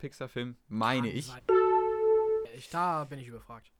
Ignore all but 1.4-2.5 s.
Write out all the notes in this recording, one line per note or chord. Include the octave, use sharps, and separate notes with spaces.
F#4 A4